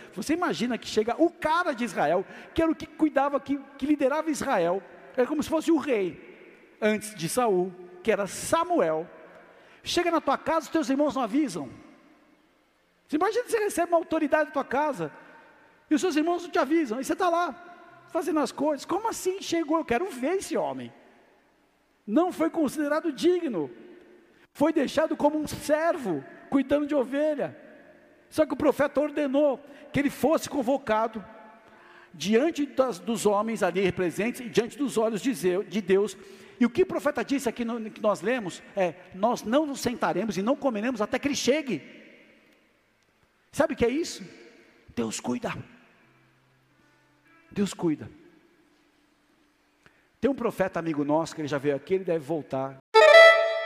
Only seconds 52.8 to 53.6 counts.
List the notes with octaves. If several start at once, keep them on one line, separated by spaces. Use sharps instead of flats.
A4
D#5
D5
E5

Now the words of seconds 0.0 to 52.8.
Você imagina que chega o cara de Israel, que era o que cuidava, que, que liderava Israel, era como se fosse o rei antes de Saul, que era Samuel. Chega na tua casa, os teus irmãos não avisam. Você imagina que você recebe uma autoridade da tua casa e os seus irmãos não te avisam, e você está lá fazendo as coisas. Como assim chegou? Eu quero ver esse homem. Não foi considerado digno. Foi deixado como um servo, cuidando de ovelha. Só que o profeta ordenou que ele fosse convocado diante das, dos homens ali presentes e diante dos olhos de Deus. E o que o profeta disse aqui no, que nós lemos é: Nós não nos sentaremos e não comeremos até que ele chegue. Sabe o que é isso? Deus cuida. Deus cuida. Tem um profeta amigo nosso, que ele já veio aqui, ele deve voltar,